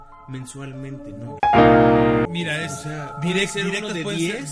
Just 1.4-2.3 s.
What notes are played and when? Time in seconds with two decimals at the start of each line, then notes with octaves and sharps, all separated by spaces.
1.43 G#5
1.53 C2 A#2 A#3 D#4 F5